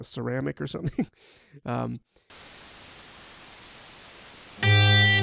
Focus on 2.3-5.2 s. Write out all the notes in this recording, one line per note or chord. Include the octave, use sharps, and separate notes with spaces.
G#2 G4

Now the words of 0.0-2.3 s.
know, ceramic or something. um,